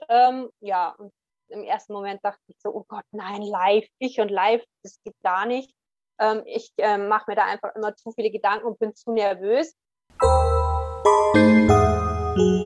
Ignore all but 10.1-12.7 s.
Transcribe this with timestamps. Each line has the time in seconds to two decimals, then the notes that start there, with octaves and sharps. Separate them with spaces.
10.20 D#2 A#4 C5 G5 B5 E6
11.05 G#4 D#5 A5 B5 C6 D6
11.34 G#2 A3 D#4 C5 G6 C7
11.68 E2 G#2 G#4 E5 F#5 D#6
12.36 F#3 F#4 G#4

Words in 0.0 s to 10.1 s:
Ähm, ja, und im ersten Moment dachte ich so, oh Gott, nein, live, ich und live, das geht gar nicht. Ähm, ich äh, mache mir da einfach immer zu viele Gedanken und bin zu nervös.